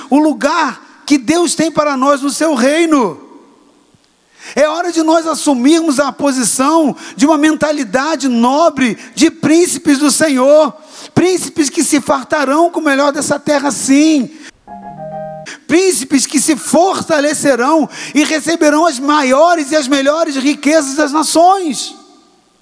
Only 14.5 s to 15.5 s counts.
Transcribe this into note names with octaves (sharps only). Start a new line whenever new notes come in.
G3 F5 G#5
F5 G#5
D#3
D#5 G5
G3 D#5 G5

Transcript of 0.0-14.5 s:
o lugar que Deus tem para nós no seu reino. É hora de nós assumirmos a posição de uma mentalidade nobre de príncipes do Senhor. Príncipes que se fartarão com o melhor dessa terra, sim.